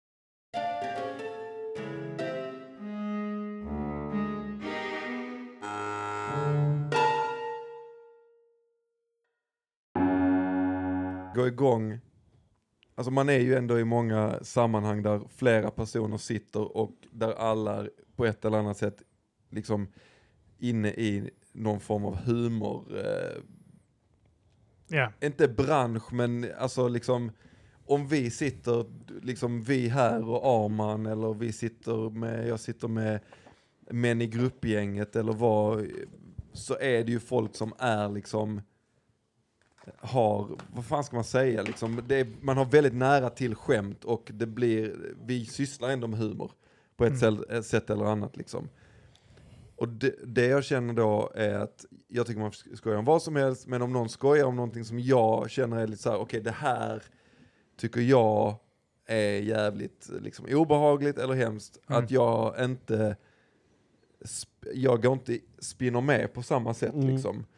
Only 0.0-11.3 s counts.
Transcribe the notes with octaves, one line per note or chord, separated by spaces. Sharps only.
D4 D5 F5
C4 G4
C#4 G#4
A4
C#3 E3 G#3
C4 G4 E5
G#3
D2
G#3
B3 D#4 G4 G#4 A#4
B3
G#2
D3
A#4 A5 A#5
F#2